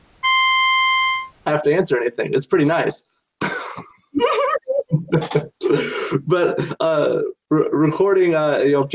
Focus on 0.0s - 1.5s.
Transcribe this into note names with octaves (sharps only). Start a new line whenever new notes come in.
C6